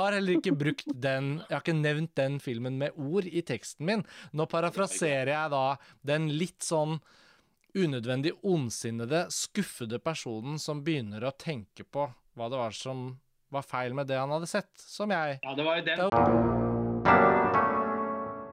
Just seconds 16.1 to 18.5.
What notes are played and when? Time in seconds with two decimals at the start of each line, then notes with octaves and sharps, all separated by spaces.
16.12 E2 A#2
16.26 A#1
17.05 F#2 G3 A#3 B3 D4 A5
17.54 A3 C#4